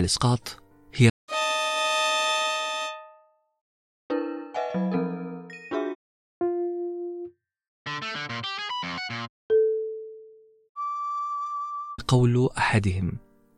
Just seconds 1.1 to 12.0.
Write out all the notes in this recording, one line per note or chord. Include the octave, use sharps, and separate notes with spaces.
D#5 A5
D4 E4 A#4 B4
B4 D#5 E5 F#5 G#5
F#3 D#5
F3 C4 A4 A#4
A#6 D#7
D4 F4 F#4 G#4 E5
F4
D3
A3
D3
A#2
G4
G#4
B5
F2
F#5
A#2
A4
D6